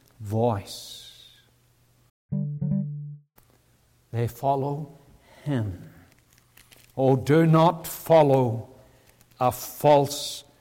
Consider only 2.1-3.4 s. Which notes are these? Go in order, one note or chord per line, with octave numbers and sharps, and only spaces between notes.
D3 G3
D3 F#3
G3